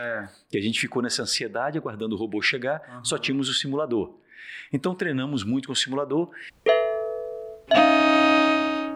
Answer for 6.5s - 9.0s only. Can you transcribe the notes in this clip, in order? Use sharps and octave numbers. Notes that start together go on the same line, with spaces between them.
A4 B4 E5
C#4 D#4 E5 F5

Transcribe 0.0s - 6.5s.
É. Que a gente ficou nessa ansiedade aguardando o robô chegar, uhum. só tínhamos o simulador. Então treinamos muito com o simulador,